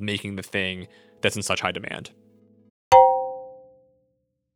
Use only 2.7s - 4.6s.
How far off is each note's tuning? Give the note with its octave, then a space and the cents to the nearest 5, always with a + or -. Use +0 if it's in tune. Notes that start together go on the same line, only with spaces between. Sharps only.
C5 -5 G5 -15 A#5 +20